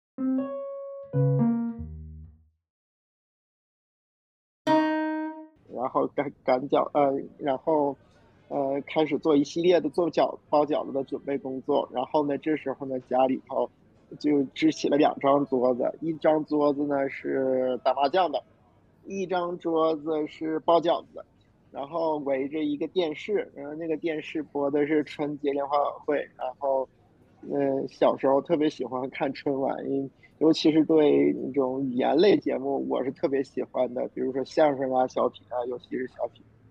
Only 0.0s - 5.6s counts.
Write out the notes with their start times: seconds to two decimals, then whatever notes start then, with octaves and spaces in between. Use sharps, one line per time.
0.18 C4
0.38 C#5
1.13 C#3 B4
1.39 A#3
1.79 D#2
4.67 D#4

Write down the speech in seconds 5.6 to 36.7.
然后擀擀饺呃，然后呃开始做一系列的做饺包饺子的准备工作。然后呢，这时候呢，家里头就支起了两张桌子，一张桌子呢是打麻将的，一张桌子是包饺子的。然后围着一个电视，然后那个电视播的是春节联欢晚会，然后，嗯，小时候特别喜欢看春晚，因尤其是对那种语言类节目，我是特别喜欢的，比如说相声啊、小品啊，尤其是小品。